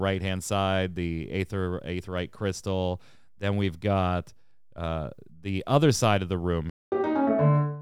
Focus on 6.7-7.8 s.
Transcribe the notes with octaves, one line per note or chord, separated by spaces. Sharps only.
G4
D#4
C#4
A3
D3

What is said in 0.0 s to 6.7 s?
right hand side, the aether aetherite crystal. Then we've got uh, the other side of the room